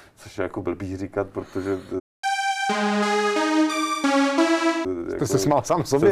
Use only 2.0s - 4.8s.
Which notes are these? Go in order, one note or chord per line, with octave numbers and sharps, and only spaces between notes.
G5
G#3
G#4
D#4
D6
C#4
E4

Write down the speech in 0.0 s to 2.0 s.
což je jako blbý říkat, protože...